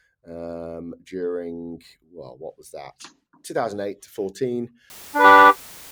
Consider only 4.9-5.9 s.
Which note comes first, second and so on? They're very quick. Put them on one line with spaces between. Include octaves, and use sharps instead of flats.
D4 B4 G4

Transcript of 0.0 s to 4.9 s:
um, during well, what was that? 2008 to 14